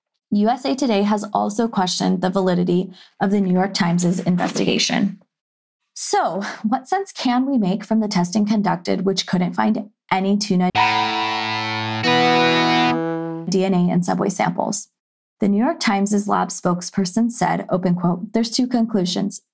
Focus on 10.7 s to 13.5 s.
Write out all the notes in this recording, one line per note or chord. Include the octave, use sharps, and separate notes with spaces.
A2 F#5 A#5 B5
E3 B3 F#4 B4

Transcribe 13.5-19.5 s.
DNA in Subway samples? The New York Times' lab spokesperson said, open quote, there's two conclusions.